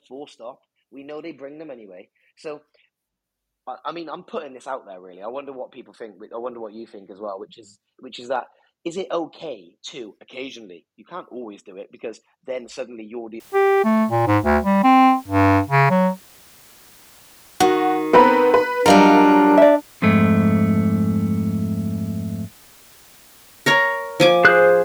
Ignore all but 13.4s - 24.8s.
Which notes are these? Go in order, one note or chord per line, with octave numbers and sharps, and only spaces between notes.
G4
A3
A#2
G#2
D2
G3
C4
G2
C#3
F#3
D#3 F#4
B3 C4 A4 B4 A#5 B5
B4
F#3 G3 D4 F4 A#4 D#5 F5
D5 E5
F2 G#2 A3
A#4 C#5 A#5
F3 G#5 D6
G#4 C5 F#6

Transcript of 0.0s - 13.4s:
Full stop. We know they bring them anyway. So, I mean, I'm putting this out there really. I wonder what people think. I wonder what you think as well. Which is which is that is it okay to occasionally you can't always do it because then suddenly you're the